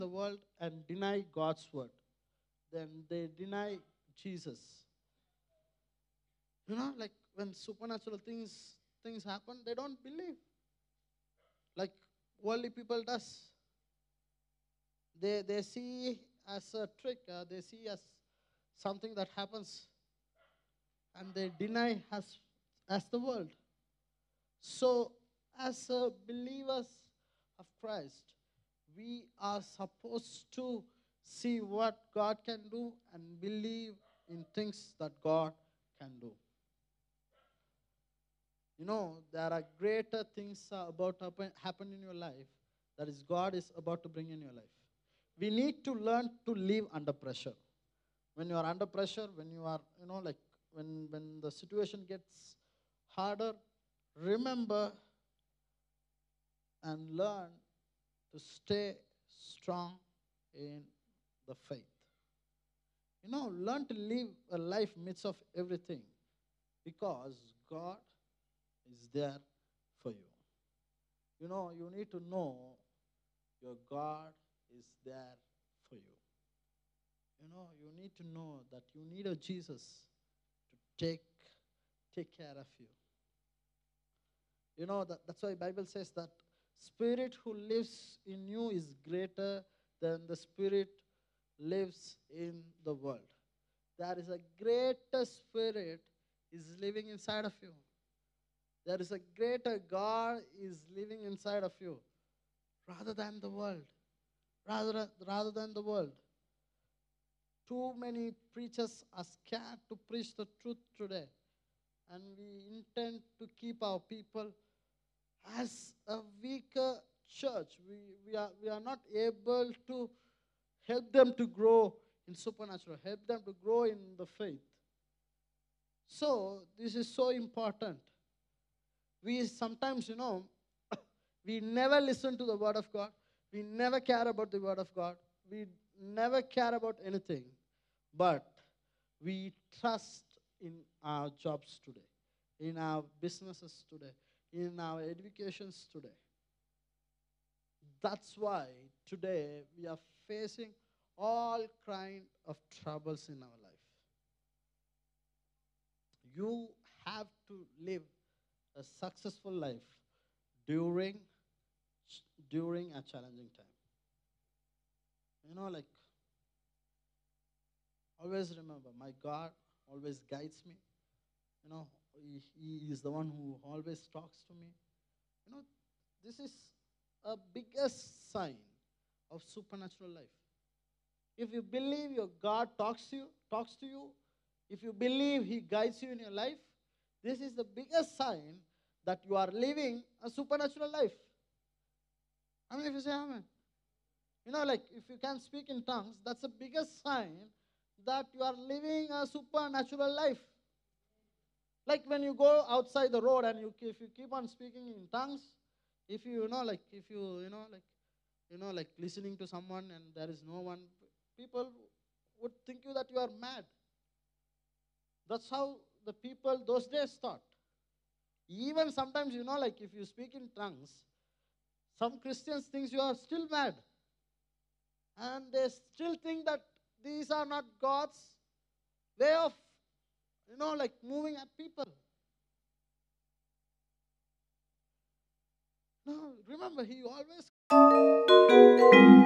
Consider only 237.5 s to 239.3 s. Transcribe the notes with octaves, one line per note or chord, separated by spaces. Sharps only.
C#4 D5 E5 A5 D#6
A#4 D#5
F#4 A#4 D#5 C6
B3 F#4 G#4 B4 F#5
A#4 B4 F#5 C6
G3 G#3 C4 F4 G#5